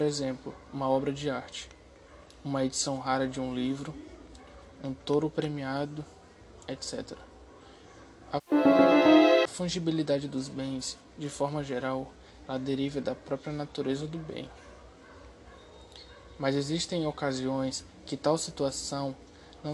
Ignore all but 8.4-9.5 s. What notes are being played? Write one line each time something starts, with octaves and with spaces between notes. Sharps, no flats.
D4 F4 G#4 C5 E5
C#4
C#4
D4
D#4